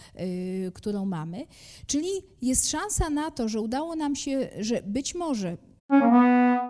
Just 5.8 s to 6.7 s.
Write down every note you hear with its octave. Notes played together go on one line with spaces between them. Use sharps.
C#4
A#3
B3